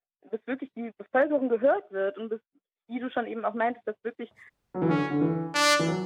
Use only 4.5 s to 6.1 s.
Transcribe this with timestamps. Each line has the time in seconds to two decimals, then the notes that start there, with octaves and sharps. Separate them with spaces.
4.74 F#3
4.82 E3
4.88 D3 C#4
5.10 D3
5.21 E3
5.54 D4
5.79 E3
5.87 F#3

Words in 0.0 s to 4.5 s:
bis wirklich die Bevölkerung gehört wird und bis, wie du schon eben auch meintest, dass wirklich